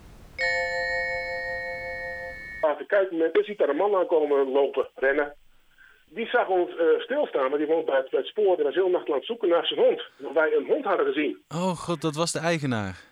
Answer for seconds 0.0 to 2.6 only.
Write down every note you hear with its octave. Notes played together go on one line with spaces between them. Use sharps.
C5 F5 A5 A6 A#6 C#7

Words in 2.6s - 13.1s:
laatste kijkmoment. Dus ziet daar een man aankomen lopen, rennen. Die zag ons eh, stilstaan, maar die woont bij het, bij het spoor en was heel nacht aan het zoeken naar zijn hond. Dat wij een hond hadden gezien. Oh god, dat was de eigenaar.